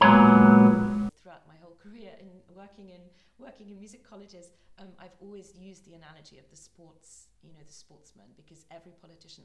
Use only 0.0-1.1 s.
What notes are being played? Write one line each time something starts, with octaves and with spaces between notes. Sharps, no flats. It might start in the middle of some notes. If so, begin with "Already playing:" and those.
A#2 F#3 G#3 B3 C#5 A#5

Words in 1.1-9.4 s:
throughout my whole career in working in working in music colleges um, I've always used the analogy of the sports you know the sportsman because every politician